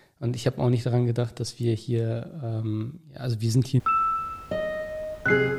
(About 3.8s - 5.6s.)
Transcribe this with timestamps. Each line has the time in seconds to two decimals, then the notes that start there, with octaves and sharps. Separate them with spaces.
3.86 E6 E7
4.51 D#5
5.26 C3 G#4 F#6 C7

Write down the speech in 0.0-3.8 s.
Und ich habe auch nicht daran gedacht, dass wir hier, ähm, also wir sind hier